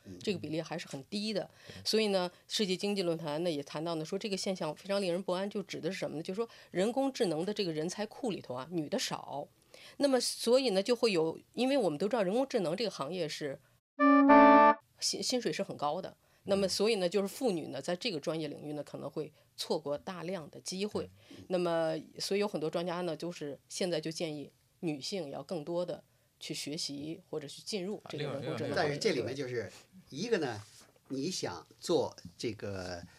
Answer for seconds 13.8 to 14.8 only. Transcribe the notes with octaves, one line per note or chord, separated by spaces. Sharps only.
C#4 D5
A3 D4 D5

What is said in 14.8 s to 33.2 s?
薪薪水是很高的，那么所以呢，就是妇女呢，在这个专业领域呢，可能会错过大量的机会。那么，所以有很多专家呢，就是现在就建议女性要更多的去学习或者去进入这个人工智能。但是这里面就是一个呢，你想做这个